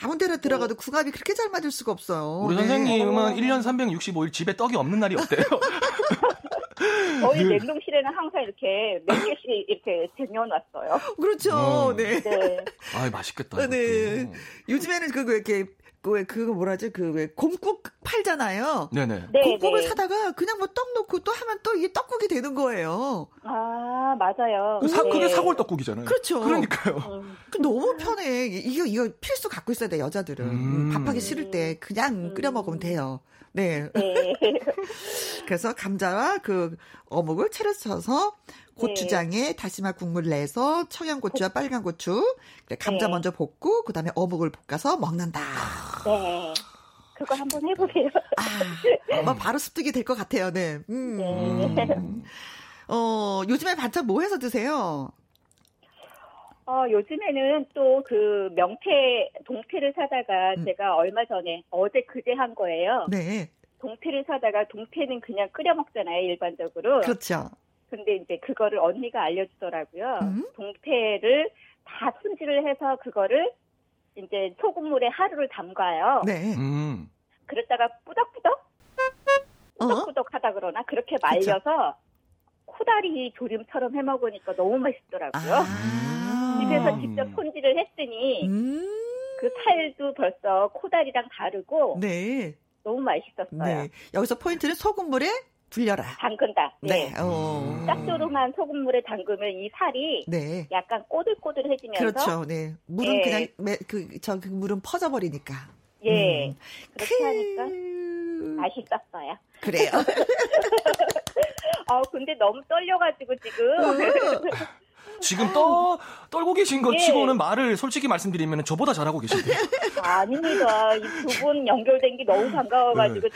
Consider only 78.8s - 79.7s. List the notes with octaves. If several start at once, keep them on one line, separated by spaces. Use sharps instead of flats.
C5
C#5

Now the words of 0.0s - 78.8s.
아무 데나 들어가도 궁합이 그렇게 잘 맞을 수가 없어요. 우리 네. 선생님은 1년 365일 집에 떡이 없는 날이 없대요. 저희 늘. 냉동실에는 항상 이렇게 몇 개씩 이렇게 쟁여놨어요. 그렇죠. 음. 네. 네. 아, 맛있겠다. 네. 요즘에는 그거 이렇게 그, 그거 뭐라지, 그, 왜, 곰국 팔잖아요. 네네. 네, 곰국을 네. 사다가 그냥 뭐 떡 넣고 또 하면 또 이게 떡국이 되는 거예요. 아, 맞아요. 그 사, 네. 그게 사골 떡국이잖아요. 그렇죠. 그러니까요. 음. 너무 편해. 이거, 이거 필수 갖고 있어야 돼, 여자들은. 음. 밥하기 싫을 때 그냥 음. 끓여 먹으면 돼요. 네. 네. 그래서 감자와 그 어묵을 채를 쳐서 고추장에 네. 다시마 국물 내서 청양고추와 빨간 고추, 감자 네. 먼저 볶고 그다음에 어묵을 볶아서 먹는다. 네. 그거 한번 해보세요. 아, 아마 바로 습득이 될 것 같아요. 네. 음. 네. 어, 요즘에 반찬 뭐 해서 드세요? 어, 요즘에는 또 그 명태, 동태를 사다가 음. 제가 얼마 전에, 어제 그제 한 거예요. 네. 동태를 사다가 동태는 그냥 끓여 먹잖아요, 일반적으로. 그렇죠. 근데 이제 그거를 언니가 알려주더라고요. 음? 동태를 다 손질을 해서 그거를 이제 소금물에 하루를 담가요. 네. 음. 그랬다가 뿌덕뿌덕?